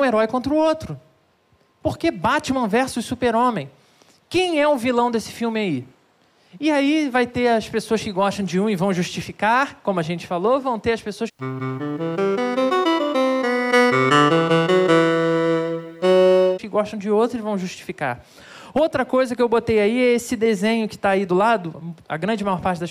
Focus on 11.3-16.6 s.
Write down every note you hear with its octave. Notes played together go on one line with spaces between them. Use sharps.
C3
C3
D3
E3
G3
B3
C4
F#4
E4
D4
C4
B3
B3
C3
D3
E3
E3
F#3
E3
F#3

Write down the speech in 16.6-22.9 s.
que gostam de outro e vão justificar. Outra coisa que eu botei aí é esse desenho que está aí do lado. A grande maior parte das